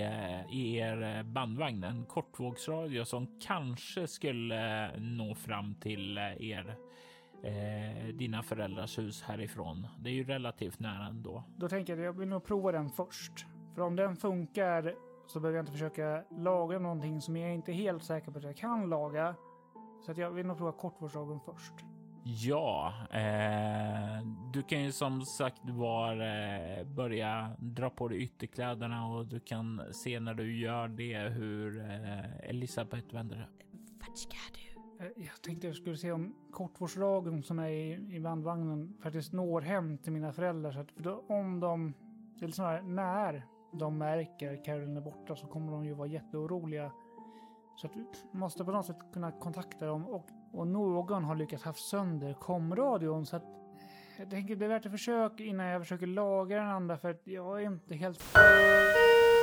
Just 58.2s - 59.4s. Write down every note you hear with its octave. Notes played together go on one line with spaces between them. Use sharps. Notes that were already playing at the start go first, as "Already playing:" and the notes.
G3 D#5 F#6
A#4